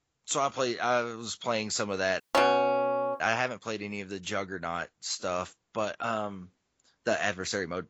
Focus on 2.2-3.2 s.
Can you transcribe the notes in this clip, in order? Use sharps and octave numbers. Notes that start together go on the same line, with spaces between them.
B2 C#4